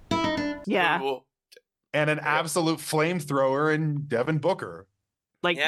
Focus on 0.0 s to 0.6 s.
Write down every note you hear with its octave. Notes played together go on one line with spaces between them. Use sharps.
E4
D#4
D4